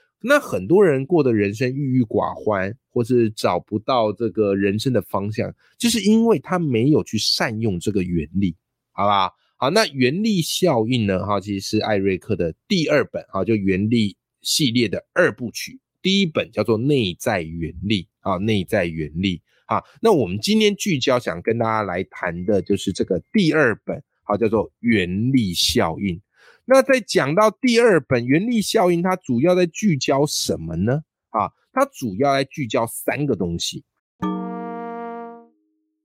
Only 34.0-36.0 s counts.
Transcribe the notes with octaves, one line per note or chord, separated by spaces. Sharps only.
F#3 A#3 D#4 G#4 D6